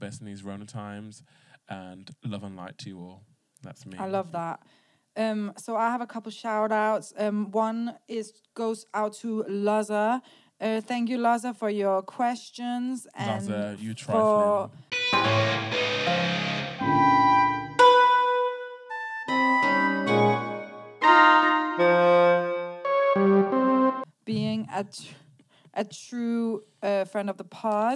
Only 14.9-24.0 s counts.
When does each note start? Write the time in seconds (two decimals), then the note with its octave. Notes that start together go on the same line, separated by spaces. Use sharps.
14.93 B4
15.13 G3 G#3 C4 E4 G5
15.24 C#2 A2 A#3 C#5
15.72 C#2 D#4 B4
16.07 F3 F5
16.81 C#2 A#2 D3 G5 B5
17.79 B4
18.90 A5
19.28 C4 D#5 B5
19.62 G3 C#4 D#4
20.07 A#2 G#3 B4 F#5 G#5 C#6
21.02 D#4 F4 A#5 C6
21.79 F3
22.85 C#5
23.16 G3
23.52 C4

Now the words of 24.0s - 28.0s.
being a, a true uh, friend of the pod.